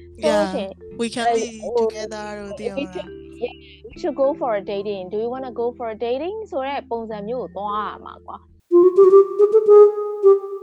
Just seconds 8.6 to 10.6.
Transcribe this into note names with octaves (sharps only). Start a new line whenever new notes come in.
F4
F#4
G4
F#4
G4
G#4
A4
G#4
G4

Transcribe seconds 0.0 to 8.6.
ဆိုလို့ရှိရင် we can Like, be oh, together လို့ပြော we တာ should, yeah, we should go for a dating do you want to go for a dating ဆိုတဲ့ပုံစံမျိုးကိုသွားရမှာကွာ